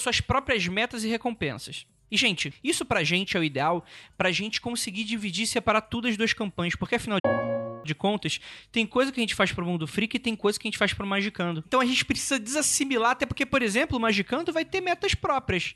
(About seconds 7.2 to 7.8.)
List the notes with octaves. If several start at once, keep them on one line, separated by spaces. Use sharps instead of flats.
A#2 C#5